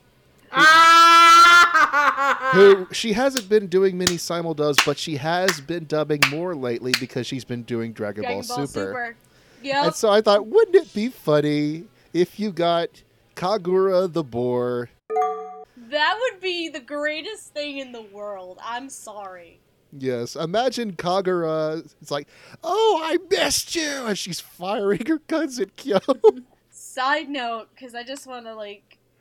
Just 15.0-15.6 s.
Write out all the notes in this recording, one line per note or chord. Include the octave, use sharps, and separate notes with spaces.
A4
F#5
D6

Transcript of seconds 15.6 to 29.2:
That would be the greatest thing in the world. I'm sorry. Yes, imagine Kagura. It's like, oh, I missed you, and she's firing her guns at Kyo. Side note, because I just want to like.